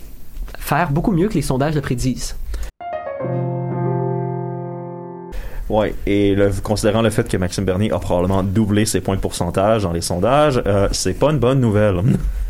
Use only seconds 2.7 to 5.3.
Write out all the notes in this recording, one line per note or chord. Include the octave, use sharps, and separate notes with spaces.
F5
D#5
C#5
C3 F3 C5
C3 F3
G4